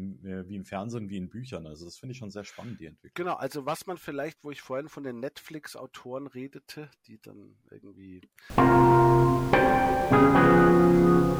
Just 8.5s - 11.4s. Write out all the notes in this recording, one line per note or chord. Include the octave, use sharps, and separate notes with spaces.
C3 A#3 F4 A#4
F#4 A4 C5 D5 G5
E2 C#3 G3 G#4
C#3 F3 B3 C#4 F#4 G#4